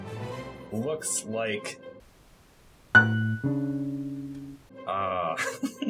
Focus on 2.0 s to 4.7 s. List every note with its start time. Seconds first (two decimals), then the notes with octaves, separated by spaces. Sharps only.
2.95 A2 F#6
3.44 C#3 D4